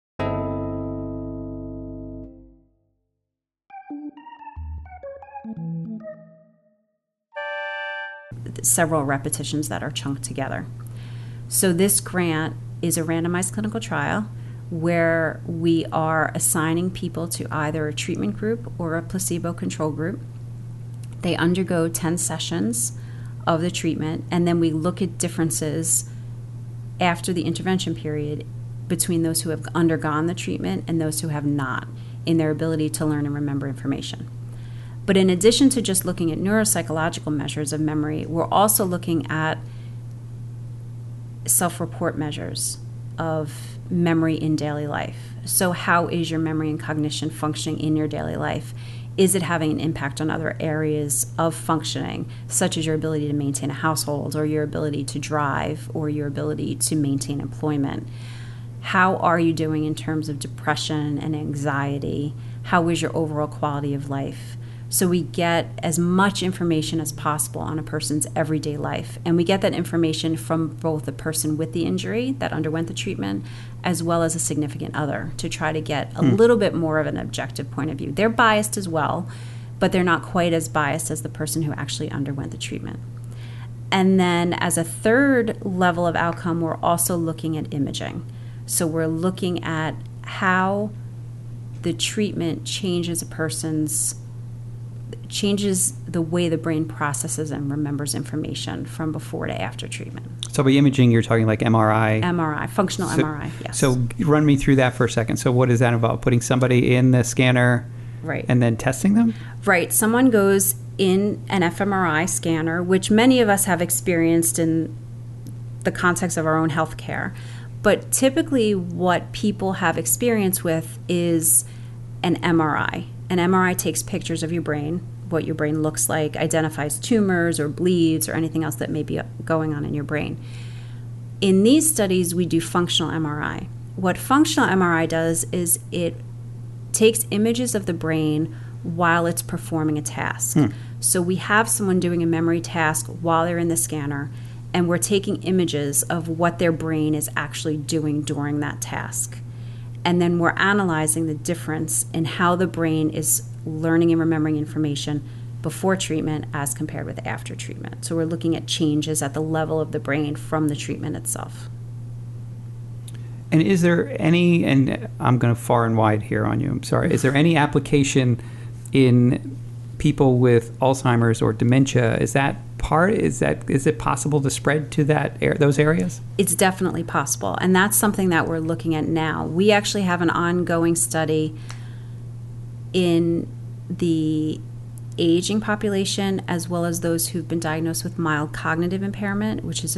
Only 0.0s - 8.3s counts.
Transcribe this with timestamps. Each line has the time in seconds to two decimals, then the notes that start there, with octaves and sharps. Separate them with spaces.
0.19 G1 C4 E4 A4 D#5
3.70 G5
3.90 D4
4.17 A#5
4.39 A5
4.56 D#2
4.85 F#5
5.03 C#5
5.22 G#5
5.44 A3
5.57 E3
5.85 A3
6.00 D#5
7.35 D5 G5 A5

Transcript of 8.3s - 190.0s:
several repetitions that are chunked together. So, this grant is a randomized clinical trial where we are assigning people to either a treatment group or a placebo control group. They undergo 10 sessions of the treatment, and then we look at differences after the intervention period between those who have undergone the treatment and those who have not in their ability to learn and remember information. But in addition to just looking at neuropsychological measures of memory, we're also looking at self report measures of memory in daily life. So, how is your memory and cognition functioning in your daily life? Is it having an impact on other areas of functioning, such as your ability to maintain a household, or your ability to drive, or your ability to maintain employment? How are you doing in terms of depression and anxiety? How is your overall quality of life? So we get as much information as possible on a person's everyday life. And we get that information from both the person with the injury that underwent the treatment as well as a significant other to try to get a hmm. little bit more of an objective point of view. They're biased as well, but they're not quite as biased as the person who actually underwent the treatment. And then, as a third level of outcome, we're also looking at imaging. So we're looking at how the treatment changes a person's changes the way the brain processes and remembers information from before to after treatment. So by imaging, you're talking like MRI. MRI, functional So- MRI, yes. So run me through that for a second. So what does that involve? Putting somebody in the scanner right. and then testing them? Right. Someone goes in an fMRI scanner, which many of us have experienced in the context of our own healthcare. But typically, what people have experience with is an MRI. An MRI takes pictures of your brain, what your brain looks like, identifies tumors or bleeds or anything else that may be going on in your brain. In these studies, we do functional MRI. What functional MRI does is it takes images of the brain while it's performing a task. Hmm. So we have someone doing a memory task while they're in the scanner, and we're taking images of what their brain is actually doing during that task. And then we're analyzing the difference in how the brain is learning and remembering information before treatment as compared with after treatment. So we're looking at changes at the level of the brain from the treatment itself. And is there any, and I'm going to far and wide here on you, I'm sorry, is there any application in people with Alzheimer's or dementia? Is that part, is that, is it possible to spread to that, those areas? It's definitely possible, and that's something that we're looking at now. We actually have an ongoing study in the aging population as well as those who've been diagnosed with mild cognitive impairment, which is